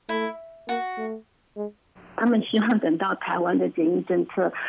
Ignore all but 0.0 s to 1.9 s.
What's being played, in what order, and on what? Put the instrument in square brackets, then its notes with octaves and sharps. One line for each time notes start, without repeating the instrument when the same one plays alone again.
[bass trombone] A3 [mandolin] E4
[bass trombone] A#3 [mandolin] F#4
[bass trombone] A3
G#3